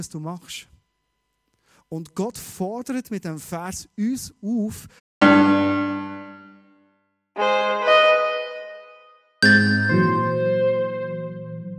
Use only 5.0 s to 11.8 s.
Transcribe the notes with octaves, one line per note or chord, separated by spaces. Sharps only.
G2
G#3 C5
B4 D#5
G#2 G#3 C4 G6 A6
A#2 E3 F#3 C5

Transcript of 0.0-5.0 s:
was du machst. Und Gott fordert mit dem Vers uns auf,